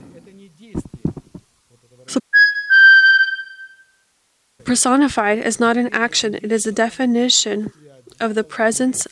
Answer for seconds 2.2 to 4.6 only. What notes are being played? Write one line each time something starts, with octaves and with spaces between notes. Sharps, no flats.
G#6
G6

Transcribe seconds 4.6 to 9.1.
personified is not an action, it is a definition of the presence